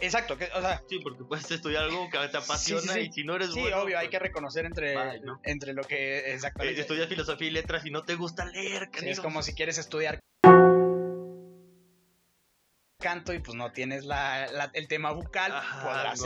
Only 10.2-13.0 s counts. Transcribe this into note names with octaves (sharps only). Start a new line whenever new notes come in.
F3 F#4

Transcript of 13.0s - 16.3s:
canto y pues no tienes la, la- el tema bucal, Ajá, podrás no.